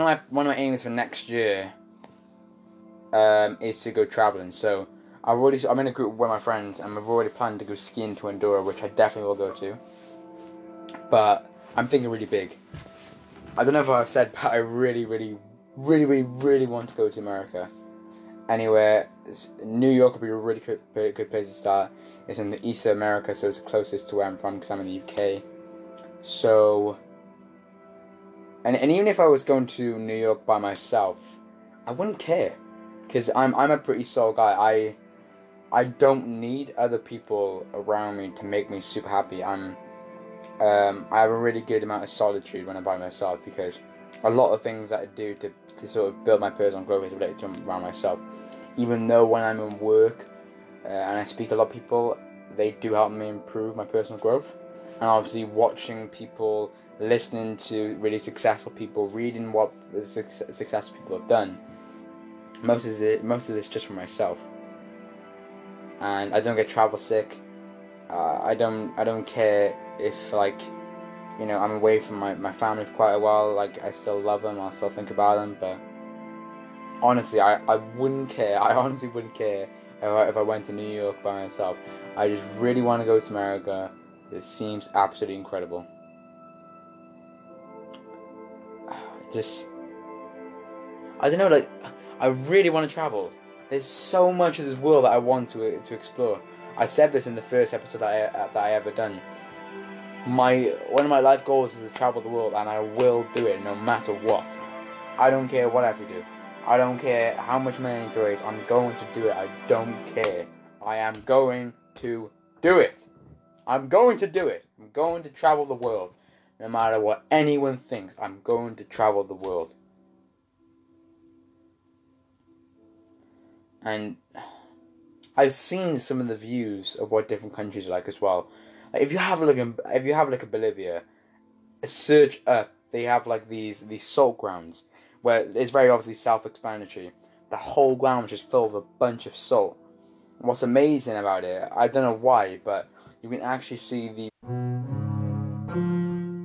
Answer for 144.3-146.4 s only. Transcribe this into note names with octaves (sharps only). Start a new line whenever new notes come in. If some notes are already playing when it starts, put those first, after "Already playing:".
B2
G#2 C#3
F3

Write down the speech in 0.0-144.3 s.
my one of my aims for next year um, is to go traveling. So I've already I'm in a group with my friends, and we've already planned to go skiing to Andorra, which I definitely will go to. But I'm thinking really big. I don't know if I've said, but I really, really, really, really, really want to go to America. Anywhere, New York would be a really good, good place to start. It's in the east of America, so it's closest to where I'm from because I'm in the UK. So, and, and even if I was going to New York by myself, I wouldn't care. because I'm I'm a pretty solo guy. I I don't need other people around me to make me super happy. I'm um, I have a really good amount of solitude when I'm by myself because a lot of things that I do to, to sort of build my personal growth is related to around myself. Even though when I'm in work uh, and I speak to a lot of people, they do help me improve my personal growth. And obviously, watching people, listening to really successful people, reading what successful people have done. Most of it, most of this just for myself. And I don't get travel sick. Uh, I don't, I don't care if like, you know, I'm away from my, my family for quite a while. Like, I still love them. I still think about them. But honestly, I, I wouldn't care. I honestly wouldn't care if I, if I went to New York by myself. I just really want to go to America. It seems absolutely incredible. Just, I don't know, like, I really want to travel. There's so much of this world that I want to to explore. I said this in the first episode that I uh, that I ever done. My one of my life goals is to travel the world, and I will do it no matter what. I don't care what I have to do. I don't care how much money I need to raise. I'm going to do it. I don't care. I am going to do it. I'm going to do it. I'm going to travel the world. No matter what anyone thinks, I'm going to travel the world. And I've seen some of the views of what different countries are like as well. Like if you have a look in, if you have a look at Bolivia, search up. They have like these these salt grounds where it's very obviously self-explanatory. The whole ground was just filled with a bunch of salt. What's amazing about it, I don't know why, but you can actually see the